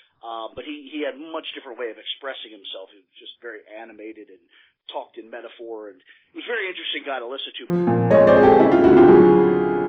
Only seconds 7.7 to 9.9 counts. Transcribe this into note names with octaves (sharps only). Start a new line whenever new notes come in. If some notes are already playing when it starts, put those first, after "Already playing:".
Already playing: F3
A#2
G#3 C#5 D#5
C5 D5
C4 G#4
G4 A4
C#3 E4
F4
D2 E4 F#4
F4 G4
F#3 F#4 G#4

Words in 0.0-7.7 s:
uh, but he he had a much different way of expressing himself. He was just very animated and talked in metaphor, and he was a very interesting guy to listen to.